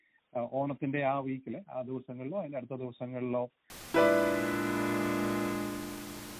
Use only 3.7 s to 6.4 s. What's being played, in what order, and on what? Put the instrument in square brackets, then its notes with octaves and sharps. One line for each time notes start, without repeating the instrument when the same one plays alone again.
[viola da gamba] A#2 G#3 D4 [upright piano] E4 B4 D5